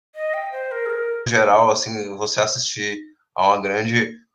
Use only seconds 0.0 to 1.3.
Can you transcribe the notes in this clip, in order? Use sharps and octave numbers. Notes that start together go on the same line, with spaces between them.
D#5
G5
C5
A#4
G#4
A#4